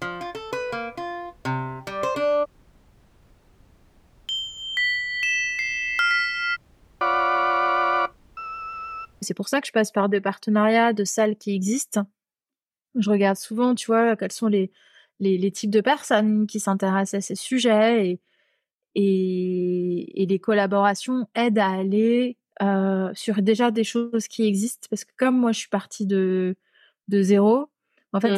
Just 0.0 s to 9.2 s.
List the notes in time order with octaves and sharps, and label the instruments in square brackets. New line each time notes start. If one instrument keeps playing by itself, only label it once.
[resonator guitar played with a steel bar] F3
F4
A4
B4
A#3
F4
C3
G3
C5
D4
[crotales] G7
B6
E7
C7
F6
B6
[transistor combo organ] F4 C#5 D5 F#5 B5 D6
E6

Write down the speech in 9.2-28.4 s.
c'est pour ça que je passe par des partenariats de salles qui existent. Je regarde souvent tu vois quels sont les les, les types de personnes qui s'intéressent à ces sujets et et, et les collaborations aident à aller euh, sur déjà des choses qui existent. Parce que comme moi je suis partie de de zéro en fait mmh.